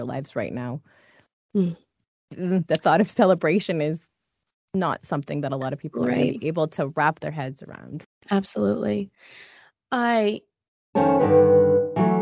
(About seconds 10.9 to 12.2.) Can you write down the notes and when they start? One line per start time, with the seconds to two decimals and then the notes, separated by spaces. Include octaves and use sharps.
10.95 F2 D#3 C#4 C5 C#5 A5
11.19 G2 D3 D#3 B4
11.96 E3 F#3 A3